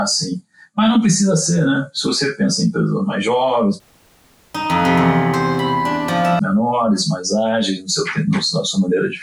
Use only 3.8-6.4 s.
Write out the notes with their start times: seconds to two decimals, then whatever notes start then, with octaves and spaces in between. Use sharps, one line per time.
4.54 D#4
4.70 F2
4.85 C3
4.97 E2
5.34 C5
5.59 B5
5.85 D4
6.08 F3
6.25 E5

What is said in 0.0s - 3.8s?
assim. Mas não precisa ser, né? Se você pensa em empresas mais jovens,